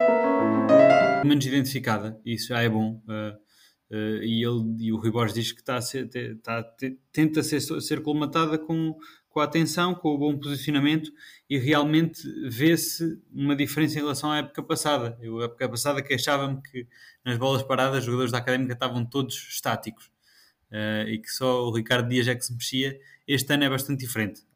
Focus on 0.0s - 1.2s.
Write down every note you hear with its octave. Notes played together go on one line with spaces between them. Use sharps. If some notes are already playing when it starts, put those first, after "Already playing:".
Already playing: B3 E5
A#3
C#4
A2
C4
C#3 D#5
E5
C#3
F5
G3 F5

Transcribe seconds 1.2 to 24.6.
menos identificada, e isso já é bom. Uh, uh, e, ele, e o Rui Borges diz que está a ser, está, tenta ser, ser colmatada com, com a atenção, com o bom posicionamento, e realmente vê-se uma diferença em relação à época passada. Eu, a época passada, queixava-me que nas bolas paradas os jogadores da académica estavam todos estáticos. Uh, e que só o Ricardo Dias é que se mexia. Este ano é bastante diferente.